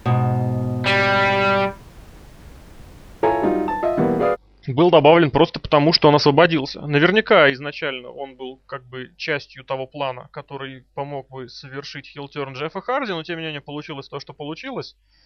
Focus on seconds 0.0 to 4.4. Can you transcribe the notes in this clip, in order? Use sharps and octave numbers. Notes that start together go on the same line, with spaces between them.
G#2 B2
G3
E4 F4 A4 C#5 G#5 A#5
F#3 G3 D#4 F4
A5
F4 D#5 E5
B2 E3 G3 A#3 B3 F#4
F#4 G#4 B4 D5 F5 D#6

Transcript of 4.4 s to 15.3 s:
был добавлен просто потому, что он освободился. Наверняка изначально он был как бы частью того плана, который помог бы совершить хилтерн Джеффа Харди, но тем не менее получилось то, что получилось.